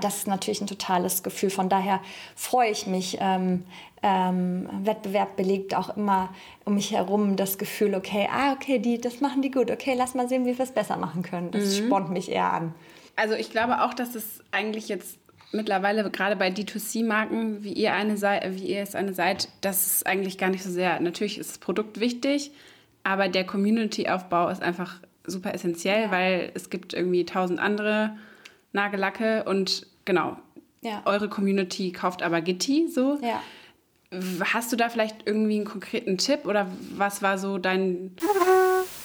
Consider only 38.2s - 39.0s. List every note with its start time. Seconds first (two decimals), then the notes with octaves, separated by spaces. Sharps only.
38.22 E4
38.28 G#4
38.33 G4
38.39 F4
38.45 F#4